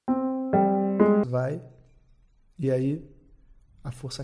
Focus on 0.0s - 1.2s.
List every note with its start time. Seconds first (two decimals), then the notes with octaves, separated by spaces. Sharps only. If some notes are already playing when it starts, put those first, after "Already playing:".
0.08 C4
0.53 G3
1.00 G#3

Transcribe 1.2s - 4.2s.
vai, e aí a força